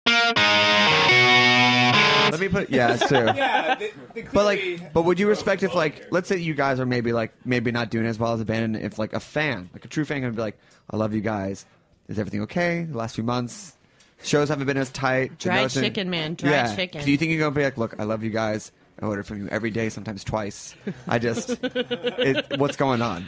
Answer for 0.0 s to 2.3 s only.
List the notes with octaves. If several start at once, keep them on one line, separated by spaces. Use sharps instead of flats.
A#3
G#3 D#4
F#2 D#3
B2 F#4
D3 G#3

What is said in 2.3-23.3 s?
Let me put yeah, that's true. Yeah, they, they But clearly- like, but would you respect if like, let's say you guys are maybe like maybe not doing as well as a band, and if like a fan, like a true fan, would be like, I love you guys. Is everything okay? The last few months, shows haven't been as tight. Dry Nothing- chicken, man. Dry yeah. chicken. Do you think you're gonna be like, look, I love you guys. I order from you every day, sometimes twice. I just, it, what's going on?